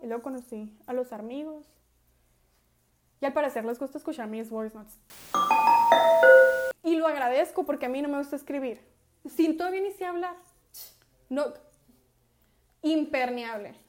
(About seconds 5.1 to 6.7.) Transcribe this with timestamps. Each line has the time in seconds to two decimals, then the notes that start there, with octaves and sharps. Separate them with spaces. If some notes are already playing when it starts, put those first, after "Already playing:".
5.34 D6
5.51 A5
5.67 A#5
5.92 E5
6.23 C5